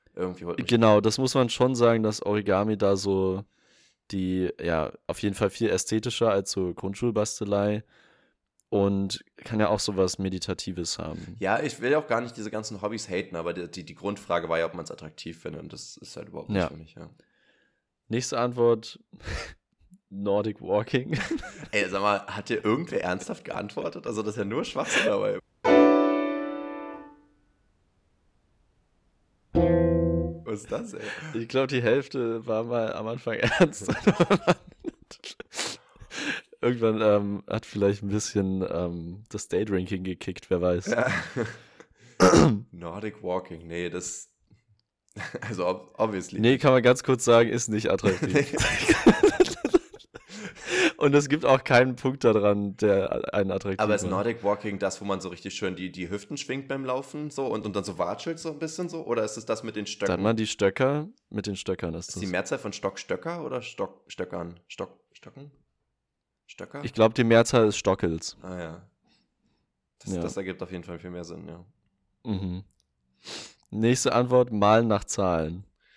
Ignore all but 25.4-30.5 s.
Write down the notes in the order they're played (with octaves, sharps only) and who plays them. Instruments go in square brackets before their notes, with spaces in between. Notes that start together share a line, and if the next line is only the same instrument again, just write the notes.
[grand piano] C#4 D4 E4 F#4 A4 B4
[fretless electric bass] E2 E3 F3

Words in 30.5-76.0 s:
Was ist das, ey? Ich glaube, die Hälfte war mal am Anfang ernst. Irgendwann ähm, hat vielleicht ein bisschen ähm, das Daydrinking gekickt, wer weiß. Ja. Nordic Walking, nee, das. Also, obviously. Nee, kann man ganz kurz sagen, ist nicht attraktiv. Und es gibt auch keinen Punkt daran, der einen attraktiv Aber ist Nordic Walking das, wo man so richtig schön die, die Hüften schwingt beim Laufen so und, und dann so watschelt so ein bisschen so? Oder ist es das mit den Stöcken? Dann man die Stöcker, mit den Stöckern ist, ist das. die Mehrzahl von Stockstöcker oder Stock, Stöckern? Stock, Stocken? Stöcker? Ich glaube, die Mehrzahl ist Stockels. Ah ja. Das, ja. das ergibt auf jeden Fall viel mehr Sinn, ja. Mhm. Nächste Antwort, malen nach Zahlen.